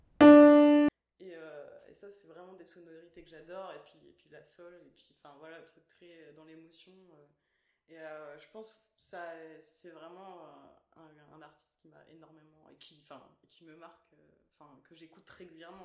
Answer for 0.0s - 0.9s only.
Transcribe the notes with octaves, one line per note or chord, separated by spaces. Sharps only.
D4